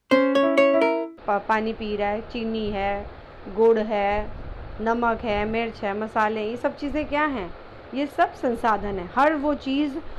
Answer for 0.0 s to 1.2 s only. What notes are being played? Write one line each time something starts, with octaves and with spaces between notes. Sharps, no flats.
C#4 C5
C#5
E4
C#5
E4
A#4